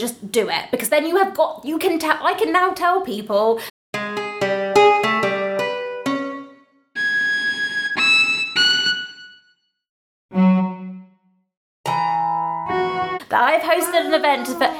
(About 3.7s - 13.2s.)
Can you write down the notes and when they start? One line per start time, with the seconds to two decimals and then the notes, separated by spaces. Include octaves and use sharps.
3.94 G#3
4.17 G#4
4.41 G3
4.75 G#4
5.03 A3
5.23 G3
5.59 B4
6.06 C#4
6.96 G#6
7.97 E6
8.56 F#6
10.34 F#3
11.86 E3 A#5
12.68 F#4